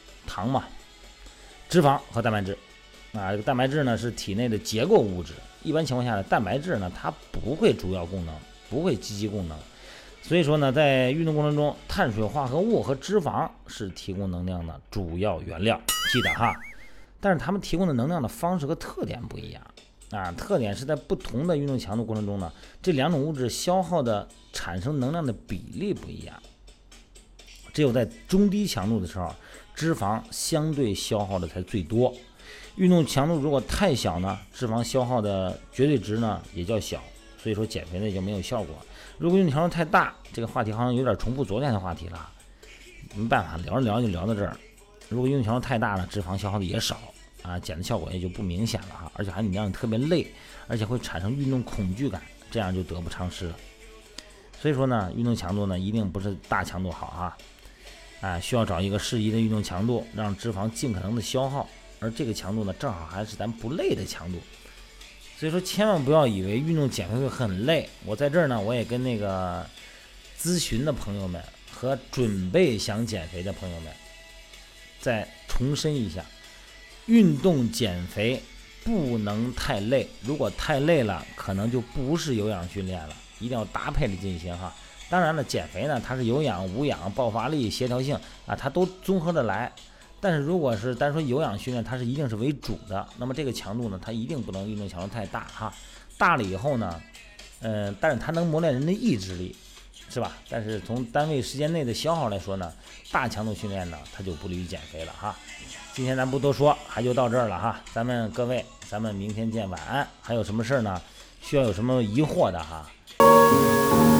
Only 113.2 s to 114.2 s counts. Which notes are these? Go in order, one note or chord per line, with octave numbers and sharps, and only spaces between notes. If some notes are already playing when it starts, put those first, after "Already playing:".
Already playing: D#2 A#4 C#5
C#3
D#2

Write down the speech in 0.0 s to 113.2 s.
糖嘛。脂肪和蛋白质，啊，这个蛋白质呢是体内的结构物质。一般情况下呢，蛋白质呢它不会主要功能，不会积极功能。所以说呢，在运动过程中，碳水化合物和脂肪是提供能量的主要原料，记得哈。但是它们提供的能量的方式和特点不一样啊，特点是在不同的运动强度过程中呢，这两种物质消耗的产生能量的比例不一样。只有在中低强度的时候。脂肪相对消耗的才最多，运动强度如果太小呢，脂肪消耗的绝对值呢也较小，所以说减肥呢就没有效果。如果运动强度太大，这个话题好像有点重复昨天的话题了，没办法，聊着聊就聊到这儿。如果运动强度太大了，脂肪消耗的也少啊，减的效果也就不明显了啊，而且还你让你特别累，而且会产生运动恐惧感，这样就得不偿失了。所以说呢，运动强度呢一定不是大强度好啊。哎，需要找一个适宜的运动强度，让脂肪尽可能的消耗，而这个强度呢，正好还是咱不累的强度。所以说，千万不要以为运动减肥会很累。我在这儿呢，我也跟那个咨询的朋友们和准备想减肥的朋友们再重申一下：运动减肥不能太累，如果太累了，可能就不是有氧训练了，一定要搭配的进行哈。当然了，减肥呢，它是有氧、无氧、爆发力、协调性啊，它都综合的来。但是如果是单说有氧训练，它是一定是为主的。那么这个强度呢，它一定不能运动强度太大哈。大了以后呢，嗯，但是它能磨练人的意志力，是吧？但是从单位时间内的消耗来说呢，大强度训练呢，它就不利于减肥了哈。今天咱不多说，还就到这儿了哈。咱们各位，咱们明天见，晚安。还有什么事儿呢？需要有什么疑惑的哈，